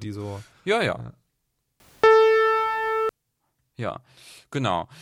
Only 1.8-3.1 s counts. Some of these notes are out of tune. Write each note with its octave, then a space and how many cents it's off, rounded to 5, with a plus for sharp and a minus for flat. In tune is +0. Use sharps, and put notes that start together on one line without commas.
A4 +5